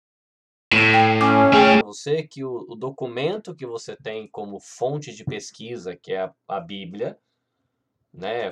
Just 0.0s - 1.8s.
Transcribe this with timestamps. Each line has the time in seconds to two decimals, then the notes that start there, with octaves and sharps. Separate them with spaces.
0.73 A2
0.94 G5
1.21 C#4 D6
1.53 A3 G#4 G5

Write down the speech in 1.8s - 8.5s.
você que o, o, documento que você tem como fonte de pesquisa, que é a, a Bíblia, né,